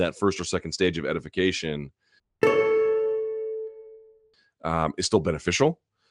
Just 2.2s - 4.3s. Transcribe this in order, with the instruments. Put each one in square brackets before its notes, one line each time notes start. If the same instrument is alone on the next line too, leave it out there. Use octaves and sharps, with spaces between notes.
[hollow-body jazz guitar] A4 C#5